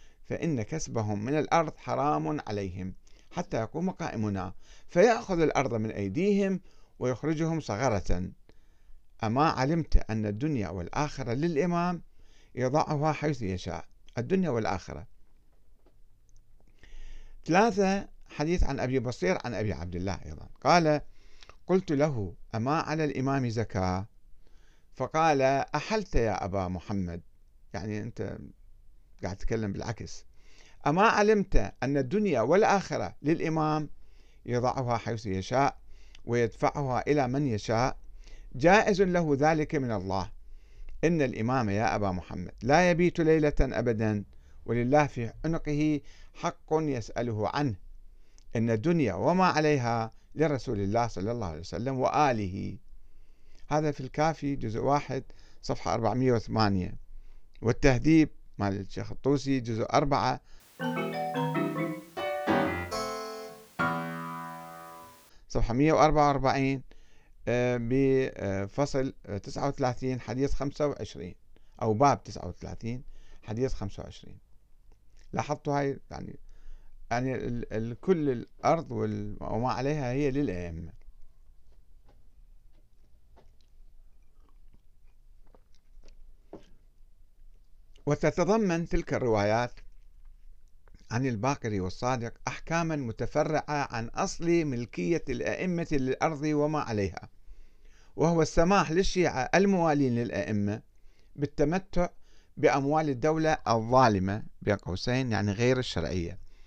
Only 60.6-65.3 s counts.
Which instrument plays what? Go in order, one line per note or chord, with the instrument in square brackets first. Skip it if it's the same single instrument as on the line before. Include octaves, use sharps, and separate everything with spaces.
[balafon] E3 B3 A#4 A5
G#3 F4 G4 A#4 G#5
D5 F#5
D#3 C4 B4 A#5 C6
F#3 G#3 D4 E4 F4 G4
E3 G#3 D#4 E4
[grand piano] F#4 D5 F#5
G2 D#3 B3 C#4 G4
F2
[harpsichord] A3 C4 C5 F#5 G#5
[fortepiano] E2 C#6 F6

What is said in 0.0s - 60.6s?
فإن كسبهم من الأرض حرام عليهم حتى يقوم قائمنا. فيأخذ الأرض من أيديهم ويخرجهم صغرة. أما علمت أن الدنيا والآخرة للإمام يضعها حيث يشاء الدنيا والآخرة. ثلاثة حديث عن أبي بصير عن أبي عبد الله أيضا. قال قلت له أما على الإمام زكاة؟ فقال أحلت يا أبا محمد. يعني أنت قاعد تتكلم بالعكس. أما علمت أن الدنيا والآخرة للإمام يضعها حيث يشاء ويدفعها إلى من يشاء جائز له ذلك من الله. إن الإمام يا أبا محمد لا يبيت ليلة أبدا ولله في عنقه حق يسأله عنه. إن الدنيا وما عليها لرسول الله صلى الله عليه وسلم وآله. هذا في الكافي جزء واحد صفحة 408 والتهذيب مال الشيخ الطوسي جزء أربعة